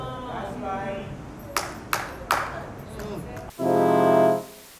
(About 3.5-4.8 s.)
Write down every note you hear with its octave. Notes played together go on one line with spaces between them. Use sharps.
F2 C3 F3 G#3 D#4 E4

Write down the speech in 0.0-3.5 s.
Oh, hmm.